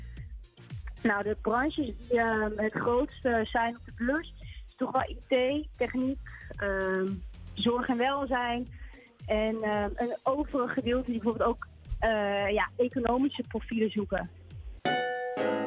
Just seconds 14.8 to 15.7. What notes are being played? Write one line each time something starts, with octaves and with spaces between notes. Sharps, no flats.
B4 F#5 G#5 A6
A2 G#3 C#4 C5